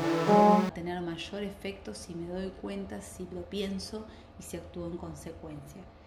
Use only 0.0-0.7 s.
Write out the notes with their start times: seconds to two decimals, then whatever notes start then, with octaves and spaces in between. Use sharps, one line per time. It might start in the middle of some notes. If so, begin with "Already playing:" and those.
Already playing: D3 E3
0.27 F#3 G#3